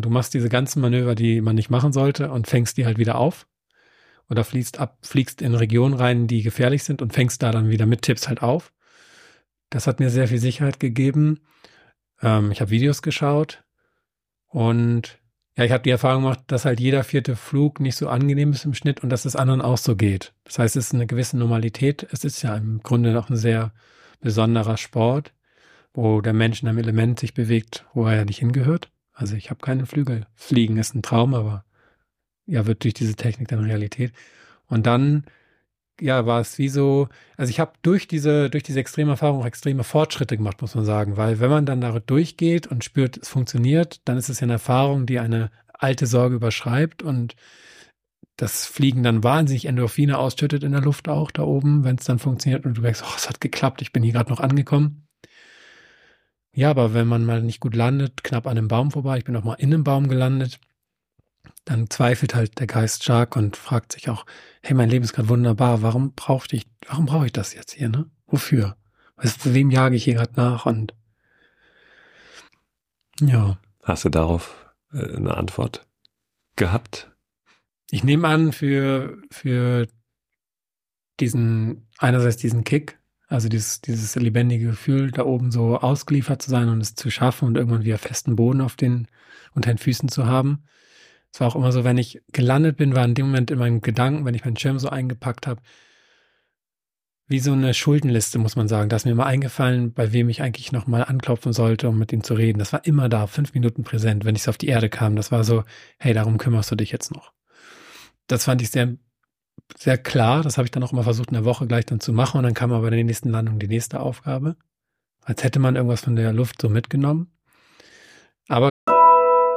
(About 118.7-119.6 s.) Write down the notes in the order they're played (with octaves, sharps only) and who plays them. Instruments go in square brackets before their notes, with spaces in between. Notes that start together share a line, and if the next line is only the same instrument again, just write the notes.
[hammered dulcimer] B4 E5